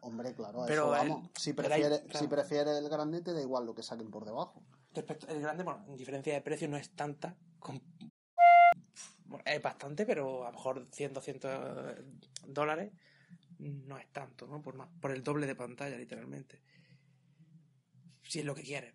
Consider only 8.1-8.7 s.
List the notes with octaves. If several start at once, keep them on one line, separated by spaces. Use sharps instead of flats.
F5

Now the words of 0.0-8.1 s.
Hombre, claro, pero eso vamos. si prefieres si prefiere el grande, te da igual lo que saquen por debajo. Respecto el grande, bueno, en diferencia de precio no es tanta.